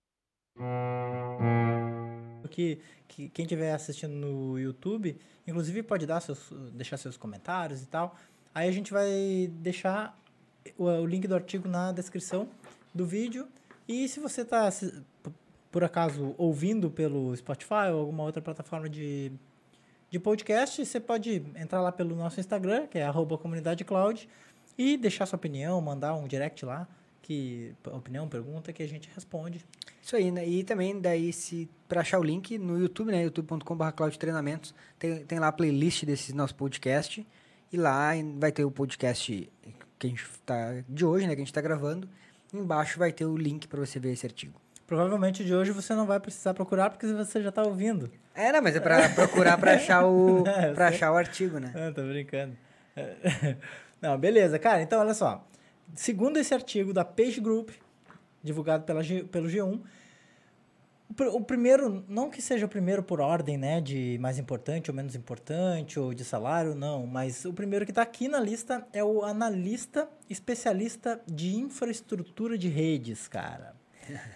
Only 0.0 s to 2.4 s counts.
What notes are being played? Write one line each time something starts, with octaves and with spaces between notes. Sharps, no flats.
B2
A#2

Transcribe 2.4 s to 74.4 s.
aqui, que quem estiver assistindo no YouTube, inclusive pode dar seus, deixar seus comentários e tal. Aí a gente vai deixar o, o link do artigo na descrição do vídeo. E se você está, por acaso, ouvindo pelo Spotify ou alguma outra plataforma de, de podcast, você pode entrar lá pelo nosso Instagram, que é arroba comunidade cloud, e deixar sua opinião, mandar um direct lá que opinião, pergunta que a gente responde. Isso aí, né? E também daí se para achar o link no YouTube, né, youtube.com.br cloud treinamentos, tem, tem lá a playlist desse nosso podcast e lá vai ter o podcast que a gente tá de hoje, né, que a gente está gravando. Embaixo vai ter o link para você ver esse artigo. Provavelmente de hoje você não vai precisar procurar porque você já está ouvindo. É, não, mas é para procurar para achar o é, para achar o artigo, né? Ah, tô brincando. Não, beleza, cara. Então olha só. Segundo esse artigo da Page Group, divulgado pela G, pelo G1, o, o primeiro, não que seja o primeiro por ordem, né, de mais importante ou menos importante, ou de salário, não, mas o primeiro que está aqui na lista é o analista especialista de infraestrutura de redes, cara.